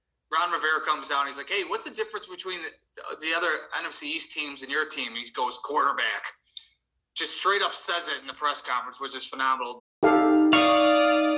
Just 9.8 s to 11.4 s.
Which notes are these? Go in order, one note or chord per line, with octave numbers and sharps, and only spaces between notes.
D#4 G4 A4 F5
D5 F5 C#6 D#6